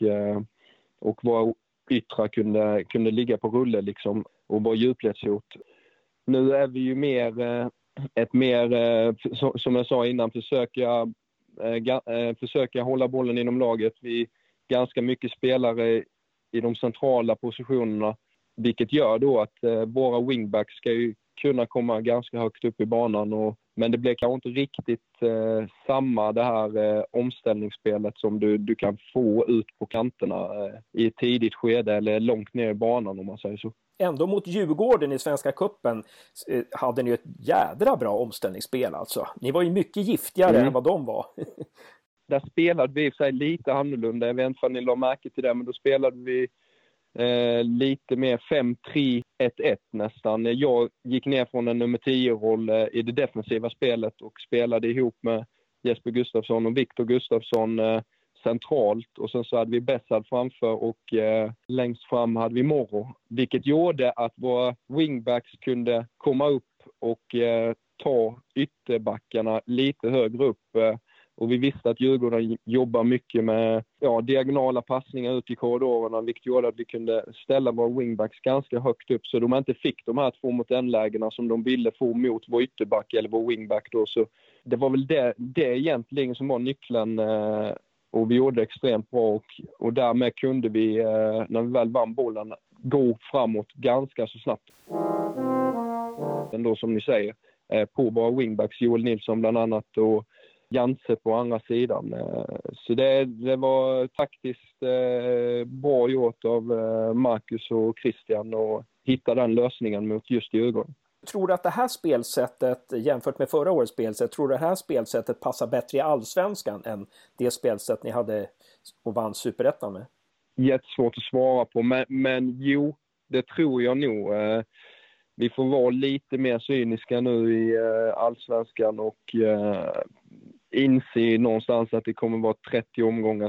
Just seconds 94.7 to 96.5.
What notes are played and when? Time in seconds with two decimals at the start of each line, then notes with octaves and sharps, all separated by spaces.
94.90 E3 F3 G3 G#3 F4
95.35 B2 E3 C4
95.72 A#3
96.17 D3 E3 F3 G3 A#3